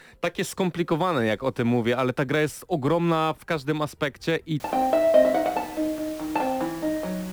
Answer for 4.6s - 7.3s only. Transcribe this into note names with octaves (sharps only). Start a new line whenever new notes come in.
A5
C4 G5
D#4 E5
C4 D#5
E5
D#4 F#5
F#5
B3 A5
D#4
D#4
D#3
A5
C4 G5
E3
D#4
F#3